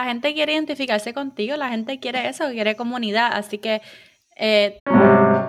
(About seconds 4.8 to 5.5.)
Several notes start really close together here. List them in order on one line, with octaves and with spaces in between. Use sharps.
C#4 F#3 G#2 G3 C3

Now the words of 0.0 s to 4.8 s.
gente quiere identificarse contigo, la gente quiere eso, quiere comunidad. Así que eh,